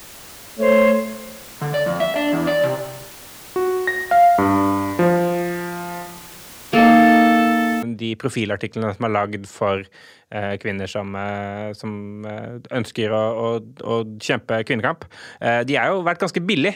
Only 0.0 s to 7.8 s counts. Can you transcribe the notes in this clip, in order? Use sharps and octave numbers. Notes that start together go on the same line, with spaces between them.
A3 C5 C#5
D3
D5
F2
E5
D4
E2
D5
C3
F#4
A#6
F5
G2
F3
A#3 D#4 A4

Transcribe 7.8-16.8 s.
de profilartiklene som er lagd for kvinner som, eh, som eh, ønsker å, å, å kjempe kvinnekamp, eh, de har jo vært ganske billige.